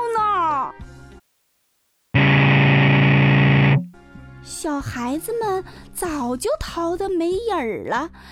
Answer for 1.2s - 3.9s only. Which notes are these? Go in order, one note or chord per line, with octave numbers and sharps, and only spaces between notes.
C#3 G3